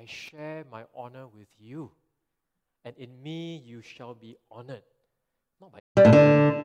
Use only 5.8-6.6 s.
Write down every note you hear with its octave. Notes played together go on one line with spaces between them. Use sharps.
G3
A2
D3